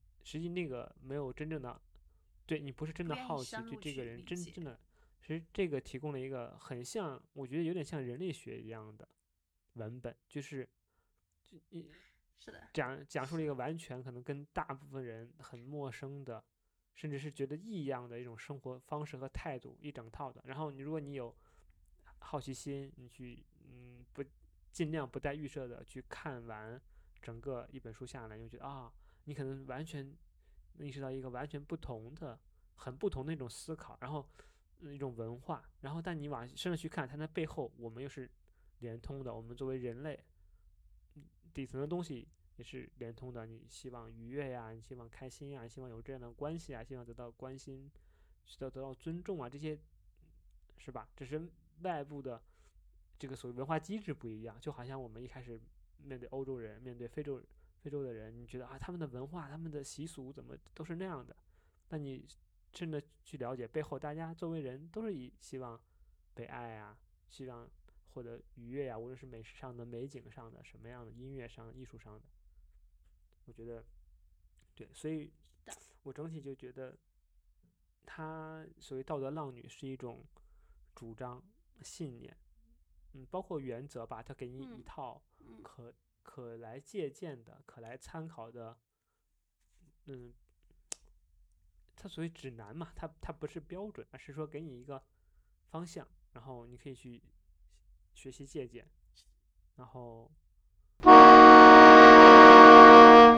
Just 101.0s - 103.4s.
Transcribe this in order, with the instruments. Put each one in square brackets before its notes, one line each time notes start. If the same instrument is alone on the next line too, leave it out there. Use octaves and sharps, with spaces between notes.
[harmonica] A#3 D#4 F#4